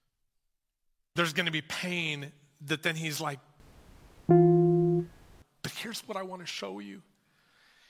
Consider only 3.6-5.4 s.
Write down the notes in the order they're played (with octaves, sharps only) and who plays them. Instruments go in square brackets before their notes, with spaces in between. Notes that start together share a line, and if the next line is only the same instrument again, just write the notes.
[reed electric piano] E3 F4